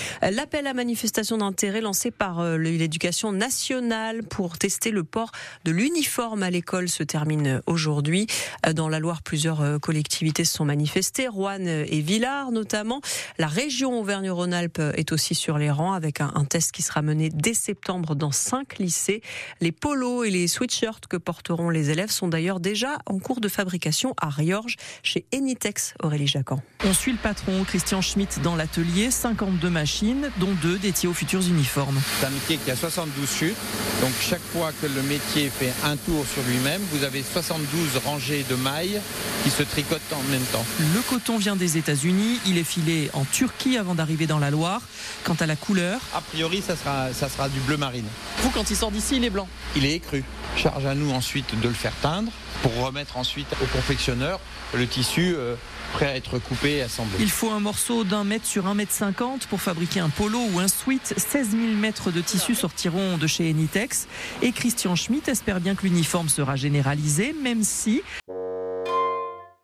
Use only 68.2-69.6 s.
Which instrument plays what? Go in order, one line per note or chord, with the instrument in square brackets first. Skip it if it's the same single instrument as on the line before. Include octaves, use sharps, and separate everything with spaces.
[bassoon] F#2
[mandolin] F4 C6